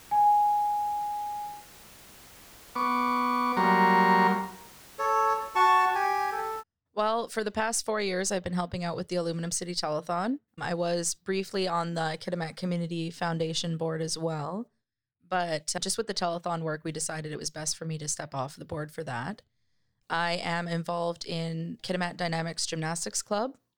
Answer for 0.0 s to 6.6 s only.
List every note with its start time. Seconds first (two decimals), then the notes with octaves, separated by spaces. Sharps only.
0.11 G#5
2.75 B3 C#6 D6
3.57 F#3 G3 A#3 A#5 C6 C#6
4.99 A4 C#5
5.55 F#4 A5 C#6
5.95 G4 G#5
6.32 A4